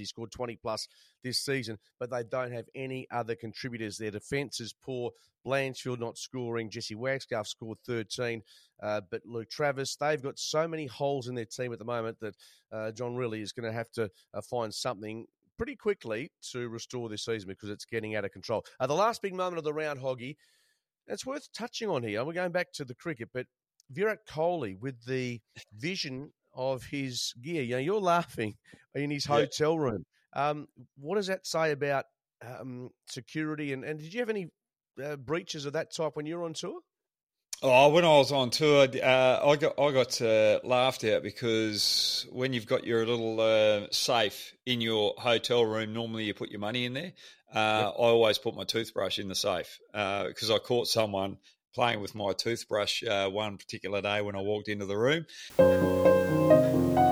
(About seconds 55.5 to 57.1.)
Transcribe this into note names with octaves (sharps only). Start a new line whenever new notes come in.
F#2 C5
F#2
F#2 C5
D#3
C3 D#5
F2
F#5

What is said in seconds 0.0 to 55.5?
He scored 20 plus this season, but they don't have any other contributors. Their defence is poor. Blanchfield not scoring. Jesse Wagstaff scored 13, uh, but Luke Travis. They've got so many holes in their team at the moment that uh, John Rillie is going to have to uh, find something pretty quickly to restore this season because it's getting out of control. Uh, the last big moment of the round, Hoggy, it's worth touching on here. We're going back to the cricket, but Virat Kohli with the vision of his gear. You know, you're laughing in his hotel room. Um, what does that say about um, security? And, and did you have any uh, breaches of that type when you were on tour? Oh, when I was on tour, uh, I got I got uh, laughed at because when you've got your little uh, safe in your hotel room, normally you put your money in there. Uh, yep. I always put my toothbrush in the safe because uh, I caught someone playing with my toothbrush uh, one particular day when I walked into the room.